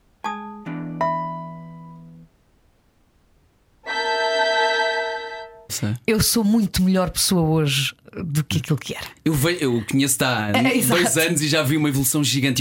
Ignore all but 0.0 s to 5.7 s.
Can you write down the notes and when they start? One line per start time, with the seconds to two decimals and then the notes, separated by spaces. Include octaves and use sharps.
0.24 G#3 G#5 A5 D#6
0.66 E3 B3 D4
1.01 E5 B5
3.88 A#4 E5 A5 G6 B6